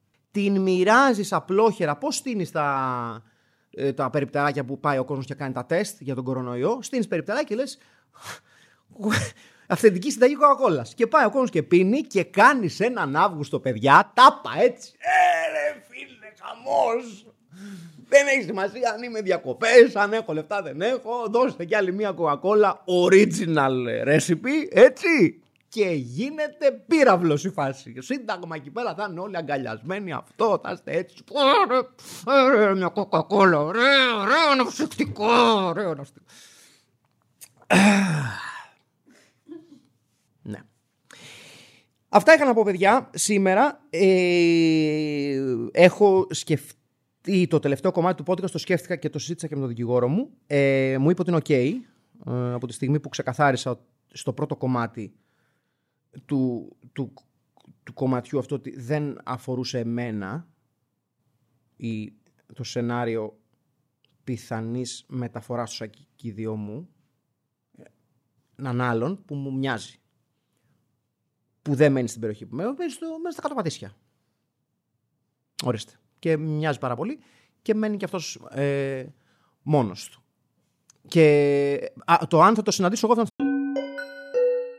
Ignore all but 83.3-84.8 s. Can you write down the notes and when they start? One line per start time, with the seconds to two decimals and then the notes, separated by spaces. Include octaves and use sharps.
83.40 C#4
83.76 C#5
83.98 F#6
84.34 B4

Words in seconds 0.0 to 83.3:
την μοιράζεις απλόχερα. Πώς στείνεις τα, ε, τα περιπτεράκια που πάει ο κόσμος και κάνει τα τεστ για τον κορονοϊό; Στείνεις περιπτεράκια και λες. Αυθεντική συνταγή Coca-Cola. Και πάει ο κόσμος και πίνει και κάνεις έναν Αύγουστο, παιδιά, τάπα έτσι. Ε, ρε φίλε, χαμός. Δεν έχει σημασία αν είμαι διακοπές, αν έχω λεφτά δεν έχω. Δώστε κι άλλη μία Coca-Cola original recipe, έτσι και γίνεται πύραυλος η φάση. Σύνταγμα εκεί πέρα θα είναι όλοι αγκαλιασμένοι. Αυτό θα είστε έτσι. Ωραία, μια κοκακόλα. Ωραίο, ωραίο ναυσικτικό. Ωραίο ναυσικτικό. Ναι. Αυτά είχα να πω, παιδιά. Σήμερα ε, έχω σκεφτεί το τελευταίο κομμάτι του podcast, το σκέφτηκα και το συζήτησα και με τον δικηγόρο μου. Ε, μου είπε ότι είναι OK ε, από τη στιγμή που ξεκαθάρισα στο πρώτο κομμάτι του, του, του κομματιού αυτό ότι δεν αφορούσε εμένα ή το σενάριο πιθανής μεταφοράς στο σακίδιο μου έναν άλλον που μου μοιάζει. Που δεν μένει στην περιοχή που μένει, μένει, στο, μένει στα κάτω πατήσια. Ορίστε. Και μοιάζει πάρα πολύ και μένει και αυτός ε, μόνος του. Και α, το αν θα το συναντήσω εγώ θα